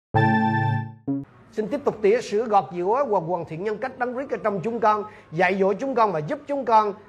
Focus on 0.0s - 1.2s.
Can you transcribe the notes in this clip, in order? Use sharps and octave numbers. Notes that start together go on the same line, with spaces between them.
A2 C#3 G5 A5 A6
C#3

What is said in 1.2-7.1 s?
Xin tiếp tục tỉa sửa gọt giữa và hoàn thiện nhân cách đấng Christ ở trong chúng con, dạy dỗ chúng con và giúp chúng con